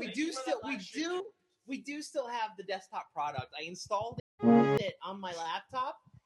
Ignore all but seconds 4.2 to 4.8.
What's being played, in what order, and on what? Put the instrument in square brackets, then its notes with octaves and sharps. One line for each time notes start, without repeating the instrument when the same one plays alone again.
[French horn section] A#2 [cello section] C#3 G#3 C#4 G#4